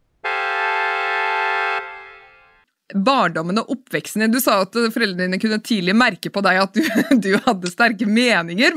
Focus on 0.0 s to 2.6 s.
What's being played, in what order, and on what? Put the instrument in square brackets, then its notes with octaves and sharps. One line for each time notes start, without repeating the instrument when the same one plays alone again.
[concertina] G4 A4 C5 F5 G#5 A5